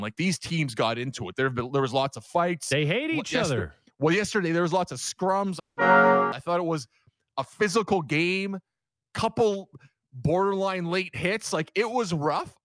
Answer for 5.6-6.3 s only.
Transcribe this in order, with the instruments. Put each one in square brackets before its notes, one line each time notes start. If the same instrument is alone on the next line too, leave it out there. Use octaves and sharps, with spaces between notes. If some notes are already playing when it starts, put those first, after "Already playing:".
[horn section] C#3 F#3 A#3 C#4 A#4